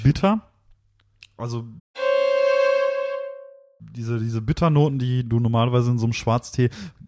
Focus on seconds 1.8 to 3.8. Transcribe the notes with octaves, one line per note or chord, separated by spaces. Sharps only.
C5 C#5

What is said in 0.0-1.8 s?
bitter. Also